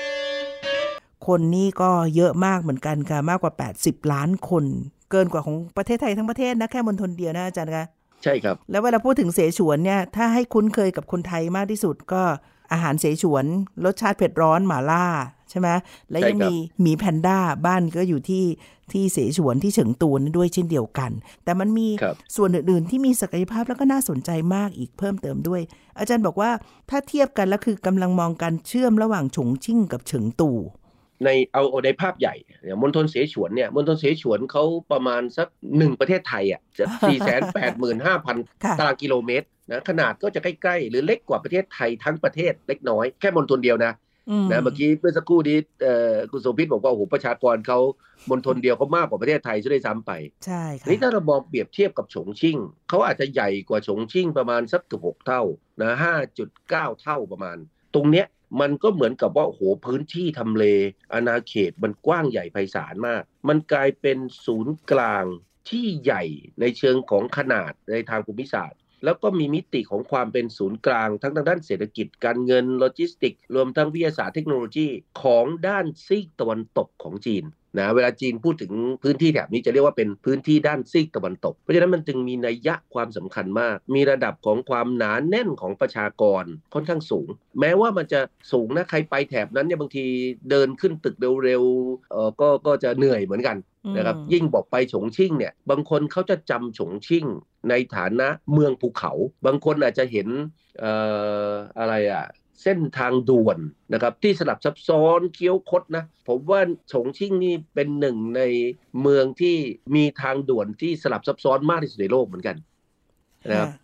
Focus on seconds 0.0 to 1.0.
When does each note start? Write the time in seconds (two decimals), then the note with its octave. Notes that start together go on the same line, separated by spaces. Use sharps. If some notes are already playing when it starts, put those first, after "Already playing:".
Already playing: D4 C#5
0.64 D#4 C#5
0.75 E4
0.78 D5